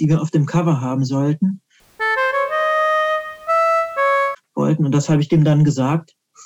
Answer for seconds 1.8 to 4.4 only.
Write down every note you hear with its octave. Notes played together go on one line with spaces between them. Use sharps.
A4
C5
C#5
D#5
E5
C#5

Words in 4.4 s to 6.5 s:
wollten. Und das habe ich dem dann gesagt.